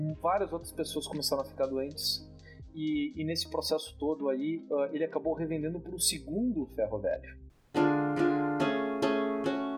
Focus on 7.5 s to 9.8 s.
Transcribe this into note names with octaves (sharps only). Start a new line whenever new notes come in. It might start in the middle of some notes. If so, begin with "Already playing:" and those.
D3 G#3 D4 F4
D3 G#3 D4 F4
A3 C#4 G#4
A3 C#4 G#4
A3 C#4 F#4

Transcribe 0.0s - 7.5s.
várias outras pessoas começaram a ficar doentes e, e nesse processo todo aí uh, ele acabou revendendo para o segundo ferro velho.